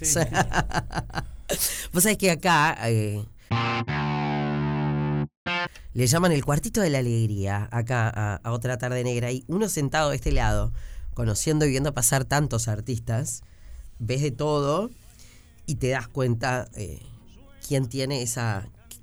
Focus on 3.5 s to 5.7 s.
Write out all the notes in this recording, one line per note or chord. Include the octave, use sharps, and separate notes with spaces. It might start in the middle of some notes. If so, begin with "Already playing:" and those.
A#2 C4
D2
F3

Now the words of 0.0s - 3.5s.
Sí. Vos sabés que acá eh,